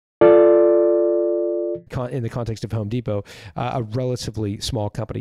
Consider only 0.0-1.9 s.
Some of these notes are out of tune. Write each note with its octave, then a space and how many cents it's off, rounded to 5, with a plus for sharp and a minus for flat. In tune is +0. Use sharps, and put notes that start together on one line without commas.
F4 -10 A4 +0 D5 +5